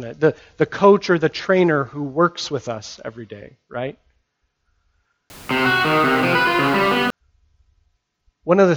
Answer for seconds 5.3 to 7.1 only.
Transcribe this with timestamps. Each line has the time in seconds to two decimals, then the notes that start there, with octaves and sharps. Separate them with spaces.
5.51 C3
5.65 F#4
5.85 D#3
6.04 C3
6.23 F3
6.35 B4
6.47 F4
6.59 C#3
6.74 G3
6.91 B3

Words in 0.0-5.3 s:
it? The, the coach or the trainer who works with us every day, right?